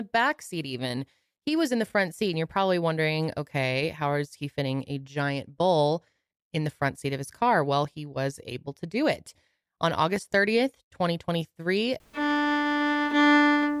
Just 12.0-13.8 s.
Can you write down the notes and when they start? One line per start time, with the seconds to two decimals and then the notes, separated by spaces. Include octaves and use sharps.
12.16 D4
13.13 D4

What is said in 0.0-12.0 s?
the back seat even. He was in the front seat. And you're probably wondering, okay, how is he fitting a giant bull in the front seat of his car? Well, he was able to do it. On August 30th, 2023,